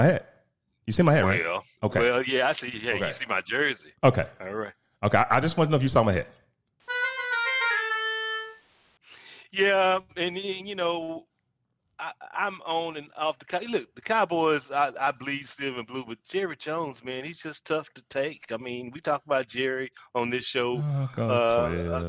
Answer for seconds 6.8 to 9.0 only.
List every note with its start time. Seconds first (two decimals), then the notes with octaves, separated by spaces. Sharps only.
6.89 B4
7.04 C5
7.18 B4
7.32 A#4
7.46 C5
7.61 A#4
7.71 G#4
7.76 A4
7.90 A4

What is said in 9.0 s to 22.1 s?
Yeah, and, and, you know, I, I'm on and off the. Cow- Look, the Cowboys. I, I bleed silver and blue, but Jerry Jones, man, he's just tough to take. I mean, we talk about Jerry on this show Oh, uh,